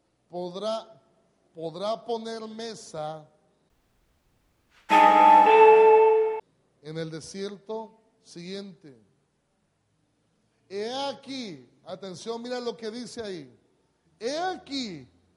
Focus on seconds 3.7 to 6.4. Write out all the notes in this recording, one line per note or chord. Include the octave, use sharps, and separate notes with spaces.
G2 D#4 G#4 A5
A4 F5